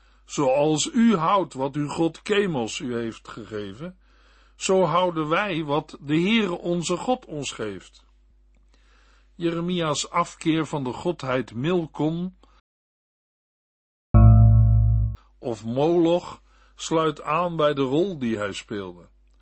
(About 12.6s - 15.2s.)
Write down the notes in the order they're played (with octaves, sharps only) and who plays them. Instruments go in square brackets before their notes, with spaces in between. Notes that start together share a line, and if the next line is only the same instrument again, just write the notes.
[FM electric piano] A#1 A2